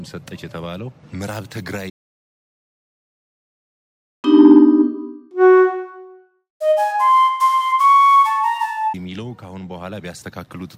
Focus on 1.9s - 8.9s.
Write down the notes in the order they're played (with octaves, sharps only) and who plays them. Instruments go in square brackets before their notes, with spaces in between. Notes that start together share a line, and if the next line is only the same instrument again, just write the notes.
[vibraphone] B3 D4 D#4 G4
[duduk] F#4
[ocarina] D#5
G#5
C6
C6
C#6
A5
A#5
A5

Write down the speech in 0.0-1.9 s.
ሰጠች የተባለው ምዕራብ ትግራይ